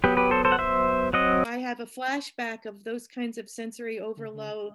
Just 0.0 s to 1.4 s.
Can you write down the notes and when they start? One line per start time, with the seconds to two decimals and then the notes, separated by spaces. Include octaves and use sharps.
0.04 F#3 B3 G4 B4
0.17 G4 B4
0.31 A4 C5
0.45 A4 C5
0.52 F#5
0.59 C5 E5
1.13 F#3 C4 D#5 F#5